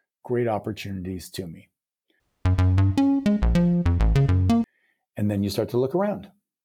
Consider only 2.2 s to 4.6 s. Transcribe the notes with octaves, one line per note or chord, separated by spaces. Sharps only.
F#2
F#2
G2
C#4
G#3
A#1
F3
F2
A1
C#3
F#2
A#3